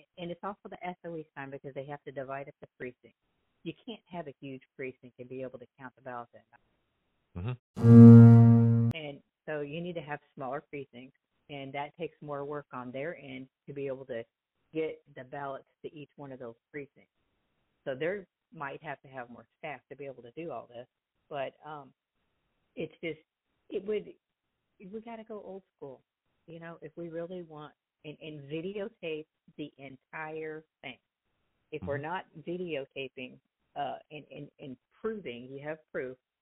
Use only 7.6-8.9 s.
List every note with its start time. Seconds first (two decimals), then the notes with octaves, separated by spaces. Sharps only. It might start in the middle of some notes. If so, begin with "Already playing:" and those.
7.78 A#2